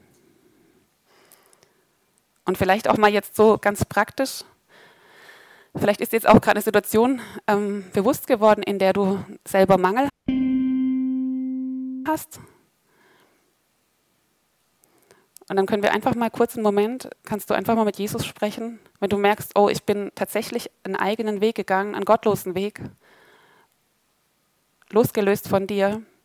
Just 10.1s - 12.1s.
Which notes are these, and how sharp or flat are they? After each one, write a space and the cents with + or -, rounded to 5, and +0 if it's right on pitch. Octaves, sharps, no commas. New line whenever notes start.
C4 -10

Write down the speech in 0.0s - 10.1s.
Und vielleicht auch mal jetzt so ganz praktisch, Vielleicht ist jetzt auch gerade eine Situation ähm, bewusst geworden, in der du selber Mangel